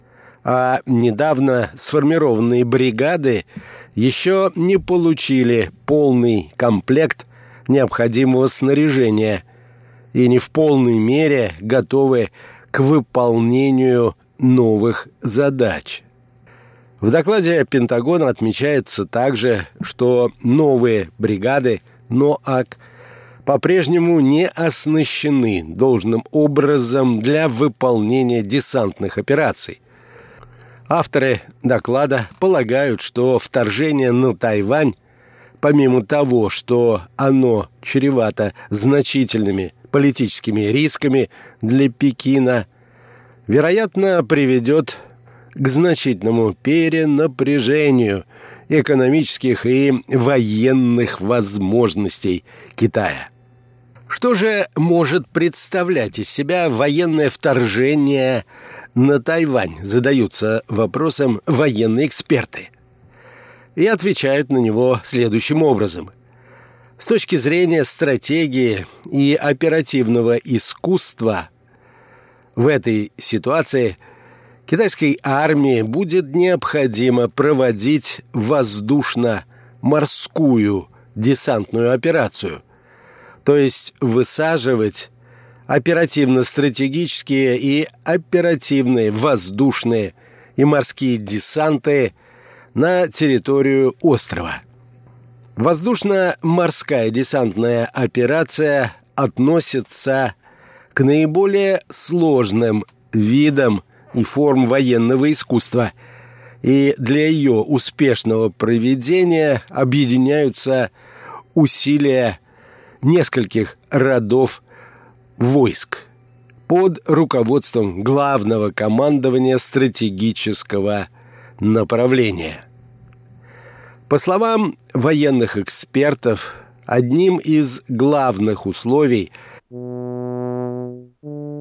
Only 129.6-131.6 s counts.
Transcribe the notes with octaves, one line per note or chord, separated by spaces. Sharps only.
B2
D3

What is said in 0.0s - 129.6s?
а недавно сформированные бригады еще не получили полный комплект необходимого снаряжения и не в полной мере готовы к выполнению новых задач. В докладе Пентагона отмечается также, что новые бригады НОАК по-прежнему не оснащены должным образом для выполнения десантных операций. Авторы доклада полагают, что вторжение на Тайвань, помимо того, что оно чревато значительными политическими рисками для Пекина, вероятно, приведет к значительному перенапряжению экономических и военных возможностей Китая. Что же может представлять из себя военное вторжение на Тайвань, задаются вопросом военные эксперты. И отвечают на него следующим образом. С точки зрения стратегии и оперативного искусства в этой ситуации китайской армии будет необходимо проводить воздушно-морскую десантную операцию, то есть высаживать оперативно-стратегические и оперативные воздушные и морские десанты на территорию острова. Воздушно-морская десантная операция относится к наиболее сложным видам и форм военного искусства, и для ее успешного проведения объединяются усилия нескольких родов войск под руководством главного командования стратегического направления. По словам военных экспертов, одним из главных условий